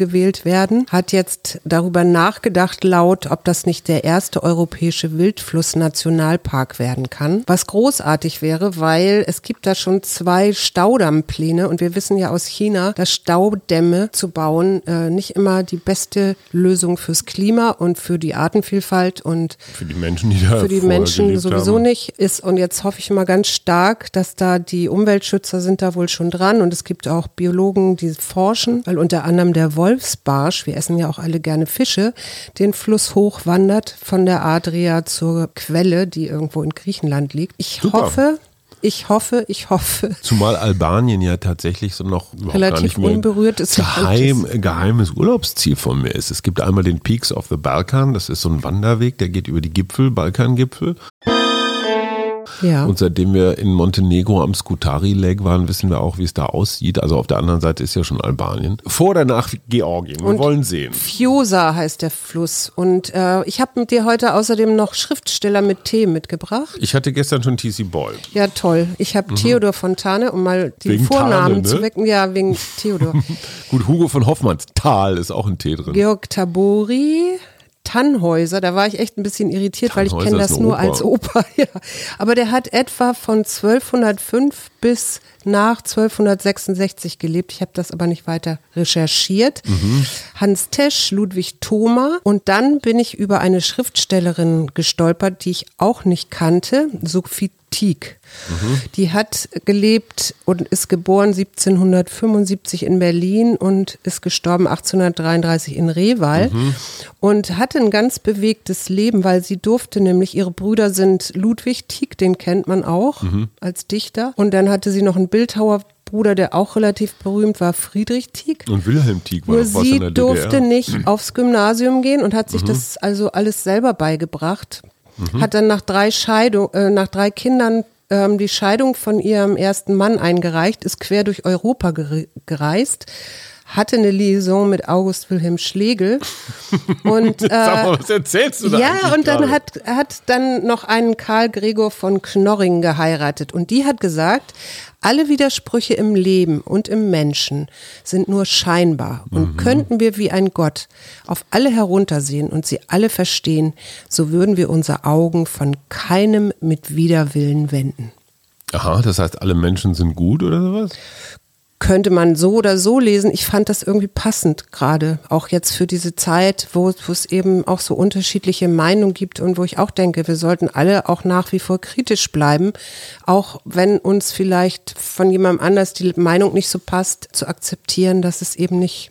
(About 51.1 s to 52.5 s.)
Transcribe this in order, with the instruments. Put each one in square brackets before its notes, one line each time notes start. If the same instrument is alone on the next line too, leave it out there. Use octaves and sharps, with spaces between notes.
[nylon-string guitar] A#3 C4 E4 [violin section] D#6 G6 A6
[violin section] A3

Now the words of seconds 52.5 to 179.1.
Ja. Und seitdem wir in Montenegro am Skutari Lake waren, wissen wir auch, wie es da aussieht. Also auf der anderen Seite ist ja schon Albanien. Vor oder nach Georgien, wir Und wollen sehen. Fiosa heißt der Fluss. Und äh, ich habe mit dir heute außerdem noch Schriftsteller mit T mitgebracht. Ich hatte gestern schon TC Boyle. Ja, toll. Ich habe Theodor Fontane, um mal die. Wegen Vornamen Tane, ne? zu wecken. Ja, wegen Theodor. Gut, Hugo von Hoffmannsthal ist auch ein T drin. Georg Tabori. Tannhäuser, da war ich echt ein bisschen irritiert, weil ich Tannhäuser kenne das nur Oper. als Oper. Ja. Aber der hat etwa von 1205 bis nach 1266 gelebt. Ich habe das aber nicht weiter recherchiert. Mhm. Hans Tesch, Ludwig Thoma. Und dann bin ich über eine Schriftstellerin gestolpert, die ich auch nicht kannte, Sophie Tieck. Die hat gelebt und ist geboren 1775 in Berlin und ist gestorben 1833 in Rewal und hatte ein ganz bewegtes Leben, weil sie durfte nämlich, ihre Brüder sind Ludwig Tieck, den kennt man auch als Dichter. Und dann hatte sie noch einen Bildhauerbruder, der auch relativ berühmt war, Friedrich Tieck. Und Wilhelm Tieck war Nur doch was in sie der durfte DDR. nicht aufs Gymnasium gehen und hat sich das also alles selber beigebracht. Hat dann nach drei Scheidung, äh, nach drei Kindern ähm, die Scheidung von ihrem ersten Mann eingereicht, ist quer durch Europa gere- gereist, hatte eine Liaison mit August Wilhelm Schlegel und äh, Sag mal, was erzählst du da ja, und dann gerade? hat, hat dann noch einen Karl Gregor von Knorring geheiratet. Und die hat gesagt, alle Widersprüche im Leben und im Menschen sind nur scheinbar. Und könnten wir wie ein Gott auf alle heruntersehen und sie alle verstehen, so würden wir unsere Augen von keinem mit Widerwillen wenden. Aha, das heißt, alle Menschen sind gut oder sowas? Könnte man so oder so lesen. Ich fand das irgendwie passend gerade, auch jetzt für diese Zeit, wo, es eben auch so unterschiedliche Meinungen gibt und wo ich auch denke, wir sollten alle auch nach wie vor kritisch bleiben, auch wenn uns vielleicht von jemandem anders die Meinung nicht so passt, zu akzeptieren, dass es eben nicht